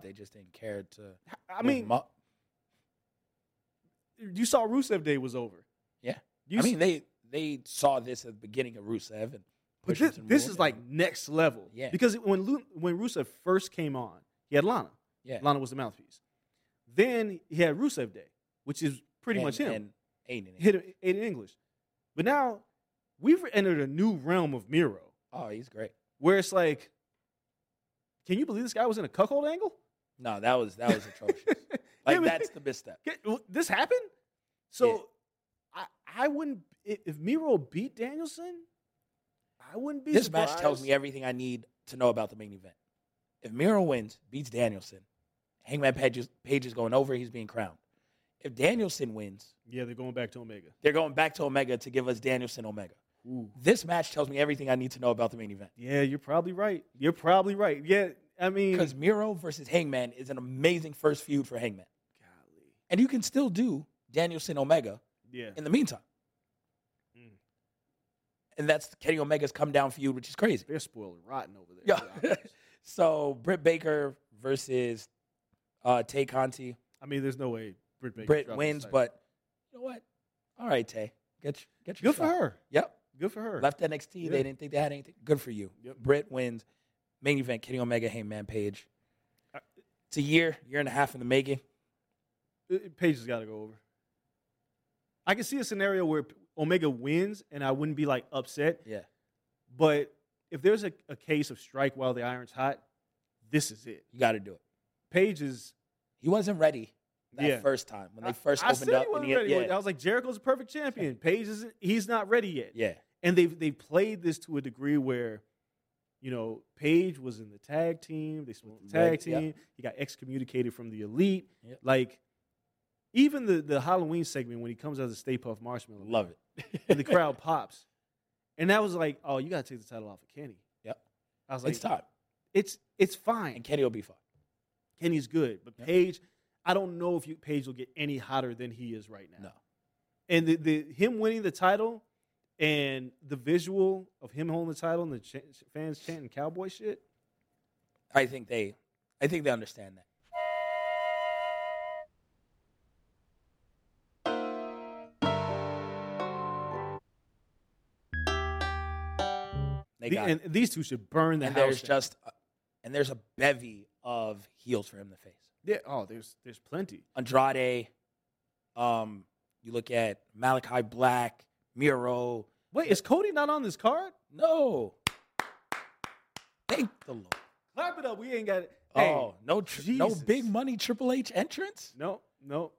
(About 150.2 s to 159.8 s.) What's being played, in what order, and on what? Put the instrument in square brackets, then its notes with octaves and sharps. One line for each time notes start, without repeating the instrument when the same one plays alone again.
[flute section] D#5 F5 B5
[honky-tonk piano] A#3 D#4 E5 [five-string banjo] F4 C5 F#5
[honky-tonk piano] G2 D3 [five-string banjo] A#4 E5
[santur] D4 G4
[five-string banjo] F#4 [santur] C5
[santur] G4 B4 A5
[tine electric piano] D#2 G#6
[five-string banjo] G4 E5
G4
[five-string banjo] G3 [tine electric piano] D5 F#5 G5
[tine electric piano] C#2 C#3